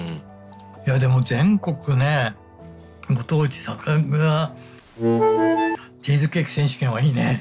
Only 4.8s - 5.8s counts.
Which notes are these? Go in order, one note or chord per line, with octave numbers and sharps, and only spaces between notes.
A#2
A4
E4
A5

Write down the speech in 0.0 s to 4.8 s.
ん。いやでも全国ねご当地酒蔵